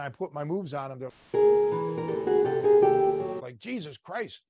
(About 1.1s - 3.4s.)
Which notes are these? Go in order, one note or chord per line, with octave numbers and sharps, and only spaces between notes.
D2 G#4 A#4
E3
A#4
D2 G4 A4
F#4 G#4
C3 G4 A4
G#4 A#4
D#2 G4 A4
F#3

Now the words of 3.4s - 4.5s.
like Jesus Christ,